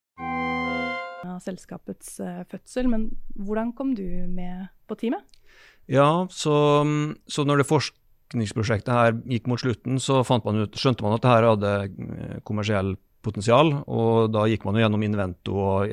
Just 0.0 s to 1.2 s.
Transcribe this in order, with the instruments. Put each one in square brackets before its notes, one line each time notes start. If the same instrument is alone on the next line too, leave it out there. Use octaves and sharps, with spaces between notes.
[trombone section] E2 B3 [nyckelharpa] G5 [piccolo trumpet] C6
[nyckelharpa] C5 F5